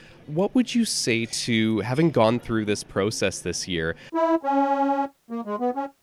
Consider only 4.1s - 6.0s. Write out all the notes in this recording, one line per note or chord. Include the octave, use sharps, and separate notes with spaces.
E4
C#4
A#3
G#3
B3
C#4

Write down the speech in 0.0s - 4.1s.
What would you say to, having gone through this process this year,